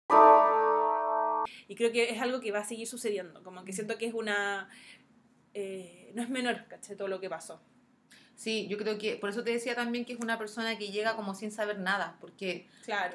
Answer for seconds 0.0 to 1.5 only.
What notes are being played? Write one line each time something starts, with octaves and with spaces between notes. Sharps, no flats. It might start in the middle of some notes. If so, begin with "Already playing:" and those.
A3 D#4 D5 B5